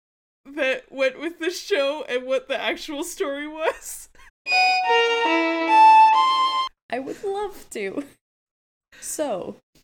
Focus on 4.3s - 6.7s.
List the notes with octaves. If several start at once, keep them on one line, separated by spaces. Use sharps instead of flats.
F#5 D#7
A#4 A#5
E4
A5
C6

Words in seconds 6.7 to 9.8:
I would love to. So,